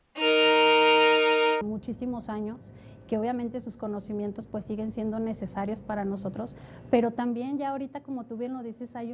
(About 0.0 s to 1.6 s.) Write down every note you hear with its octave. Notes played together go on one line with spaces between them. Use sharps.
D#4 A#4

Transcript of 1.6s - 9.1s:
muchísimos años, que obviamente sus conocimientos pues siguen siendo necesarios para nosotros, pero también ya ahorita, como tú bien lo dices, hay